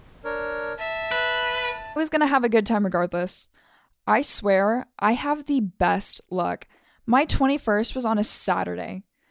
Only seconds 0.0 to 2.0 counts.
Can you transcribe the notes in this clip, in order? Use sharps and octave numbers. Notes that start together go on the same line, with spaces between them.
D4 A#4 C#5
E5 A5
B4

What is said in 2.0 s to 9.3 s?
was to have a good time regardless. I swear, I have the best luck. My 21st was on a Saturday.